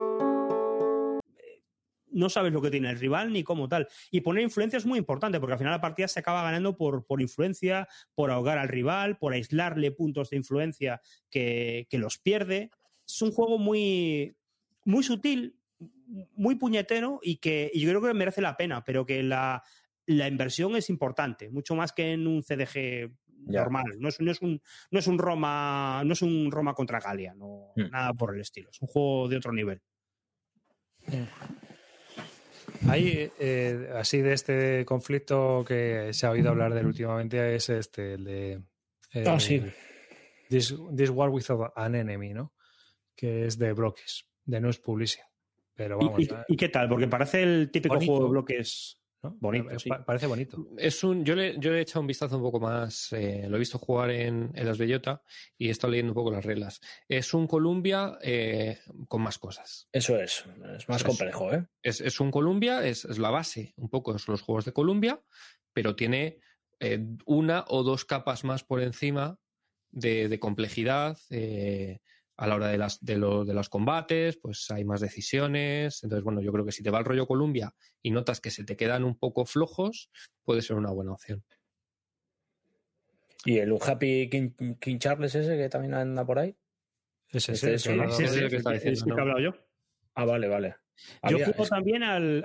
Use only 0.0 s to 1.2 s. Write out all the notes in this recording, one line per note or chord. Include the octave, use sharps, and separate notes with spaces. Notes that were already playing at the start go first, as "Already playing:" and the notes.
Already playing: A3 G4
C#4
A3
A3